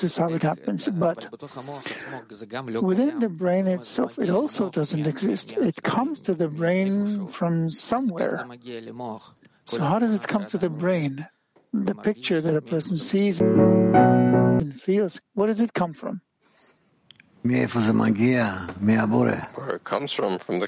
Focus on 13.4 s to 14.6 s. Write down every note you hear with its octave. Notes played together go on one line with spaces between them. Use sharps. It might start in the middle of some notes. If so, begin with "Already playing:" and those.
Already playing: A2 F#3
A2 F#3
B2 F#3 F#5
B2 F#3